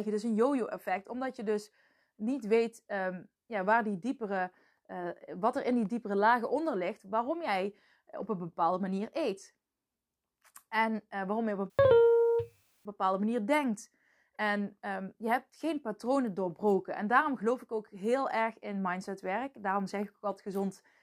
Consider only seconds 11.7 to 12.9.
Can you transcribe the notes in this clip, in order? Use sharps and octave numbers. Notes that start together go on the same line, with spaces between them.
C#5
C5
A#4